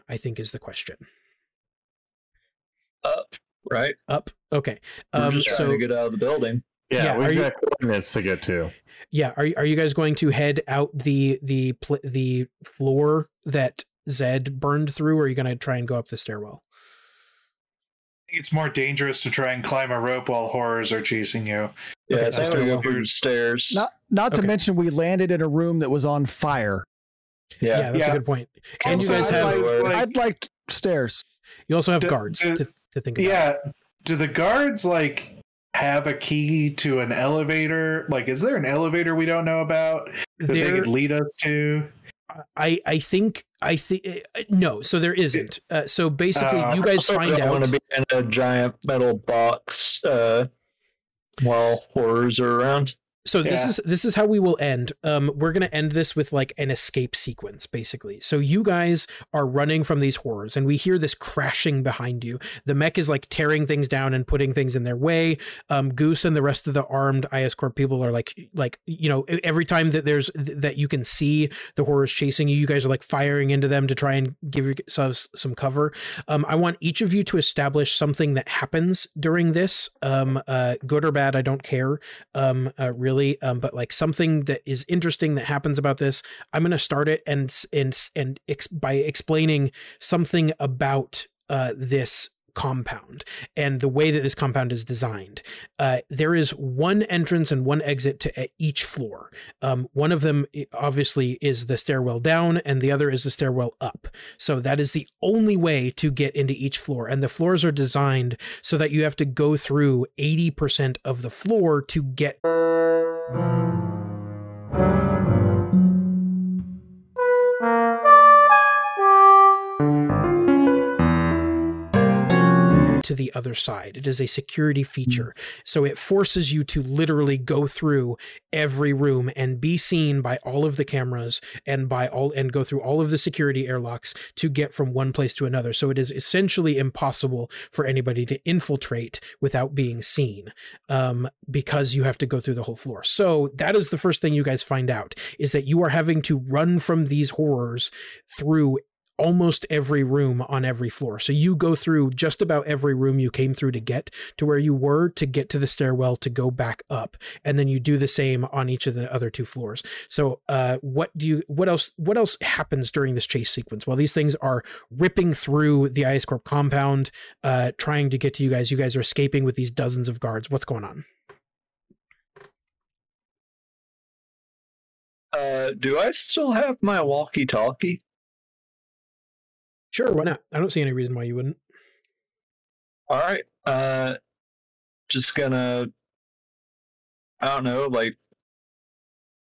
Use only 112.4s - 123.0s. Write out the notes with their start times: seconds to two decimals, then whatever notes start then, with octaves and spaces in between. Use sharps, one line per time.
112.44 E3
113.31 B2 E3 F3
113.64 G#2
114.70 D2 G2 C#3 F#3 G3
115.22 G1 G2 A#2 F3 B3
115.73 F#3
117.18 B4
117.62 A#3
118.05 D5
118.49 G#5
118.99 G4
119.80 D3
120.09 G#1
120.24 F4
120.48 C#4
120.67 B4
120.99 E2
121.31 E4
121.94 C3 G3 A#3
122.30 F3 C#4 F#4 C#5
122.69 D2 D3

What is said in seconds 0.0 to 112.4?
I think is the question. Up, right? Up. Okay. We're Um, just trying so to get out of the building. Yeah, Yeah, are we've you- got coordinates to get to. yeah, are are you guys going to head out the the pl- the floor that Zed burned through, or are you going to try and go up the stairwell? I think it's more dangerous to try and climb a rope while horrors are chasing you. Yeah, Okay, so go through stairs. Not not to mention we landed in a room that was on fire. Yeah, yeah. that's Yeah. a good point. And you Also, guys I'd have like- like- I'd like stairs. you also have Do- guards do- to, to think about. Yeah. Do the guards like have a key to an elevator? Like, is there an elevator we don't know about that they could lead us to? I I think I think uh, no. So there isn't. Uh, so basically, Uh, you guys Also, find don't want out. to be in a giant metal box uh, while horrors are around. So this Yeah. is this is how we will end. Um we're going to end this with like an escape sequence basically. So you guys are running from these horrors and we hear this crashing behind you. The mech is like tearing things down and putting things in their way. Um goose and the rest of the armed IS Corp people are like like you know every time that there's that you can see the horrors chasing you you guys are like firing into them to try and give yourselves some cover. Um i want each of you to establish something that happens during this. Um uh good or bad i don't care. Um uh, really um but like something that is interesting that happens about this i'm going to start it and and and ex- by explaining something about uh this compound and the way that this compound is designed uh, there is one entrance and one exit to each floor um, one of them obviously is the stairwell down and the other is the stairwell up so that is the only way to get into each floor and the floors are designed so that you have to go through 80% of the floor to get